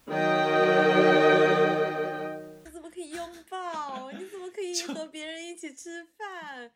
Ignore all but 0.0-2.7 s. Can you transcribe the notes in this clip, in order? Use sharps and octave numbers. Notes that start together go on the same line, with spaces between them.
D#3 F#3 D#5 G5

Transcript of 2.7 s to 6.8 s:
你怎么可以拥抱？你怎么可以和别人一起吃饭？